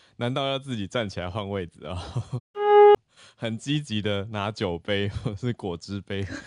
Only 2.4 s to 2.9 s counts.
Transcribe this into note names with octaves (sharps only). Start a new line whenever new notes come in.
G#4